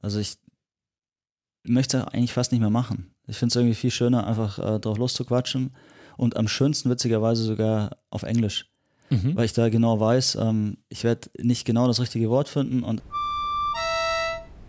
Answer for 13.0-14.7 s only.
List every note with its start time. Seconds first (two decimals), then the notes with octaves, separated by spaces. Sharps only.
13.12 D6
13.74 E5 A#5